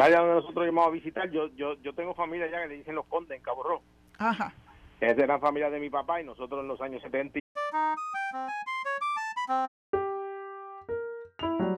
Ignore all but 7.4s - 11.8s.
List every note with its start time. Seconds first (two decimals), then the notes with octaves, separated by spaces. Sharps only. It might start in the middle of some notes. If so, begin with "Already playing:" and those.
7.56 D5
7.73 D#4
7.97 D#6
8.14 G5
8.33 C4
8.48 G#5
8.67 C6
8.85 C#5
9.01 D6
9.16 A5
9.37 B5
9.49 C4
9.93 G4
10.89 A#4
11.39 E4 F7
11.59 F#3 G3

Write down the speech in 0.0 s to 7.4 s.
área donde nosotros íbamos a visitar, yo, yo, yo tengo familia allá que le dicen los condes en Cabo Rojo. Ajá. Es de la familia de mi papá y nosotros en los años 70